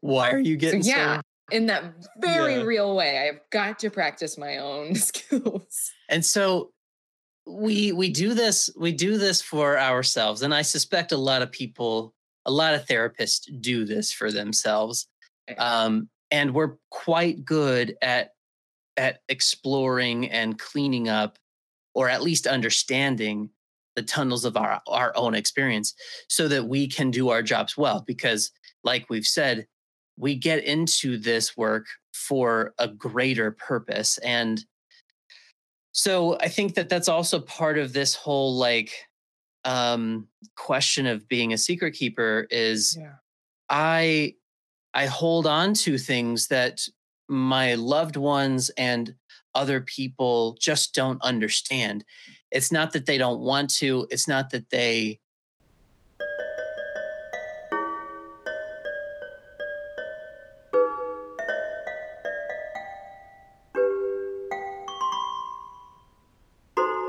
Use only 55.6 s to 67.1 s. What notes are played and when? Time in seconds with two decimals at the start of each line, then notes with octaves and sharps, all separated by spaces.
56.20 D5
56.39 C#5 D#5
56.58 C#5 D#5
56.78 D5
56.96 C#5 D#5
57.33 D#5 F5
57.72 E4 G#4 C#5
58.46 C#5 D#5
58.85 D5
59.22 C#5
59.60 D5
59.98 C#5 D#5
60.73 D#4 G#4 B4
61.39 E5
61.49 C#5 D#5
61.87 D#5 F5
62.25 D5 E5
62.49 D#5 F5
62.75 F5 G5
63.75 D4 G4 B4
64.51 F5 G5
64.88 C#6
65.01 C6
65.12 B5 C#6
66.77 D#4 F#4 A4 C5 A#5 C6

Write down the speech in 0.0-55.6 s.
Why are you So, getting yeah, in that very Yeah. real way. I've got to practice my own skills. and so we we do this we do this for ourselves and i suspect a lot of people a lot of therapists do this for themselves um, and we're quite good at at exploring and cleaning up or at least understanding the tunnels of our our own experience so that we can do our jobs well because like we've said we get into this work for a greater purpose and so i think that that's also part of this whole like um question of being a secret keeper is Yeah. I I hold on to things that my loved ones and other people just don't understand. It's not that they don't want to, it's not that they